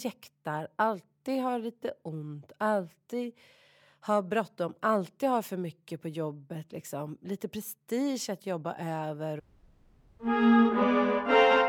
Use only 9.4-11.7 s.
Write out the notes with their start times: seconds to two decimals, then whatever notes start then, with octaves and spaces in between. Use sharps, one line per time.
10.24 A#3 G#4
10.73 G#3 B3 D5
11.28 C4 C#4 A4 C5 F5 A#5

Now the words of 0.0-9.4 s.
jäktar, alltid har lite ont, alltid har bråttom, alltid har för mycket på jobbet. Liksom. Lite prestige att jobba över